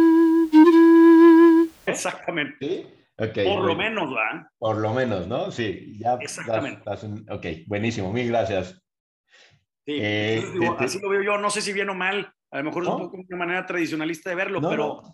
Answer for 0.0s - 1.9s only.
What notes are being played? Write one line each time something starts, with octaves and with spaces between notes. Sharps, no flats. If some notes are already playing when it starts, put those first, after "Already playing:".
Already playing: E4
D#4
F4
E4